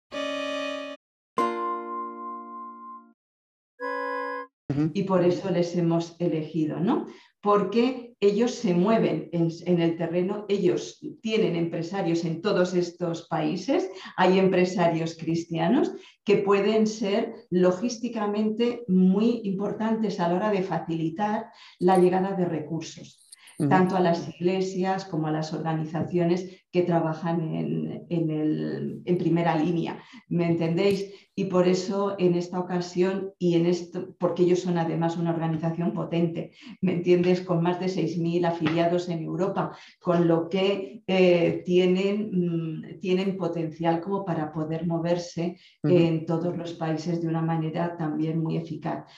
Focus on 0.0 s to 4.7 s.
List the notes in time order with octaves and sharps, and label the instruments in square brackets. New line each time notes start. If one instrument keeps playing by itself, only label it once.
[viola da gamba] C#4 D5 D#5
[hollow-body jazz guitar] A#3 D4 F4 [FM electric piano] C6
[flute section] C#4 B4 C6 G#6